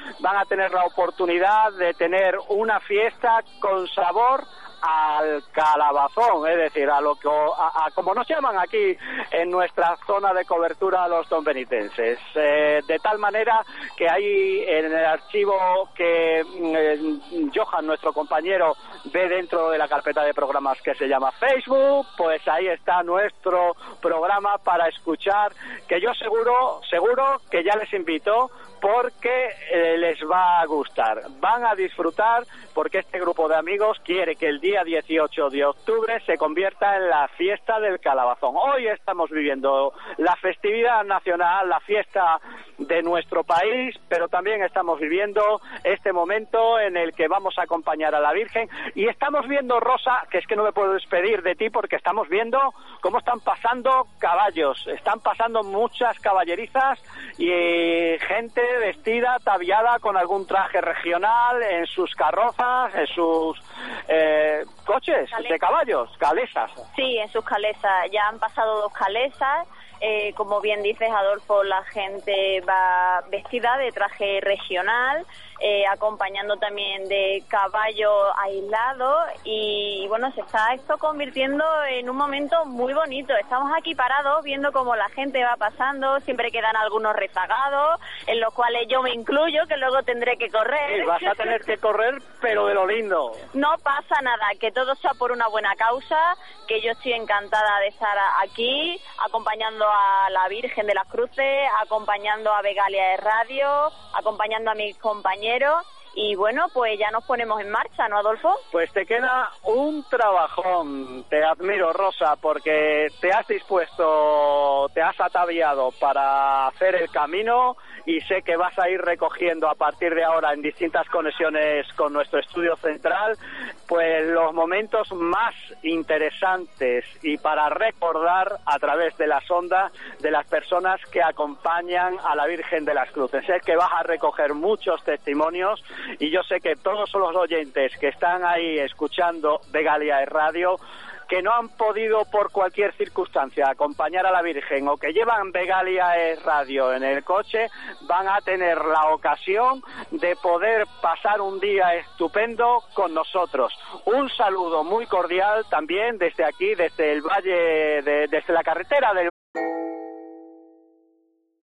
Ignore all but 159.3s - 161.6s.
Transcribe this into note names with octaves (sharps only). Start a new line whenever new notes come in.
E4 A4 B4 E5 G5 G#5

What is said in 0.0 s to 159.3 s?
van a tener la oportunidad de tener una fiesta con sabor al calabazón, es decir, a lo que a, a como nos llaman aquí en nuestra zona de cobertura los donbenitenses, eh, de tal manera que ahí en el archivo que mm, Johan, nuestro compañero, ve dentro de la carpeta de programas que se llama Facebook, pues ahí está nuestro programa para escuchar, que yo seguro, seguro que ya les invito porque eh, les va a gustar, van a disfrutar porque este grupo de amigos quiere que el día 18 de octubre se convierta en la fiesta del calabazón. Hoy estamos viviendo la festividad nacional, la fiesta de nuestro país, pero también estamos viviendo este momento en el que vamos a acompañar a la Virgen y estamos viendo, Rosa, que es que no me puedo despedir de ti porque estamos viendo cómo están pasando caballos, están pasando muchas caballerizas y gente vestida, ataviada con algún traje regional en sus carrozas, en sus eh, coches de caballos, calesas. Sí, en sus calesas. Ya han pasado dos calesas. Eh, como bien dices, Adolfo, la gente va vestida de traje regional, eh, acompañando también de caballo aislado y bueno, se está esto convirtiendo en un momento muy bonito. Estamos aquí parados viendo cómo la gente va pasando, siempre quedan algunos rezagados, en los cuales yo me incluyo, que luego tendré que correr. Sí, vas a tener que correr, pero de lo lindo. No pasa nada, que todo sea por una buena causa, que yo estoy encantada de estar aquí, acompañando a la Virgen de las Cruces, acompañando a Vegalia de Radio, acompañando a mis compañeros compañero y bueno, pues ya nos ponemos en marcha, ¿no, Adolfo? Pues te queda un trabajón. Te admiro, Rosa, porque te has dispuesto, te has ataviado para hacer el camino y sé que vas a ir recogiendo a partir de ahora en distintas conexiones con nuestro estudio central, pues los momentos más interesantes y para recordar a través de las ondas de las personas que acompañan a la Virgen de las Cruces. Sé que vas a recoger muchos testimonios y yo sé que todos los oyentes que están ahí escuchando Vegalia Radio que no han podido por cualquier circunstancia acompañar a la Virgen o que llevan Vegalia Radio en el coche van a tener la ocasión de poder pasar un día estupendo con nosotros. Un saludo muy cordial también desde aquí, desde el Valle, de- desde la carretera del